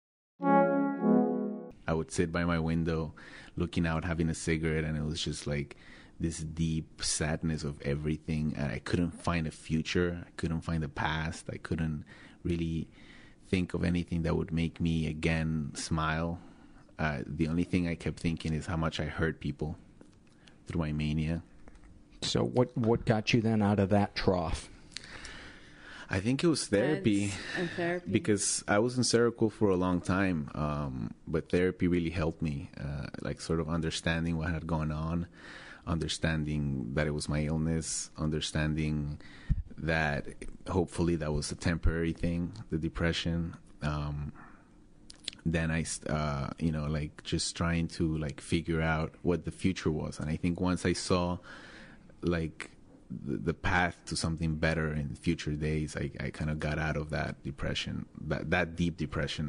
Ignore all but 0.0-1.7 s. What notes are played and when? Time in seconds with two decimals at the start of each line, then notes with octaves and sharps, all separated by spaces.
0.42 F3 G#3 C#4
0.99 F3 G#3 B3 F#4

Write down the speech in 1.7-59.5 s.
I would sit by my window, looking out, having a cigarette, and it was just like this deep sadness of everything. And I couldn't find a future. I couldn't find a past. I couldn't really think of anything that would make me again smile. Uh, the only thing I kept thinking is how much I hurt people through my mania. So what what got you then out of that trough? I think it was therapy. And therapy. because I was in Seroquel for a long time, um, but therapy really helped me, uh, like sort of understanding what had gone on, understanding that it was my illness, understanding that hopefully that was a temporary thing, the depression. Um, then I, uh, you know, like just trying to like figure out what the future was, and I think once I saw, like the, the path to something better in future days, I, I kind of got out of that depression, that that deep depression.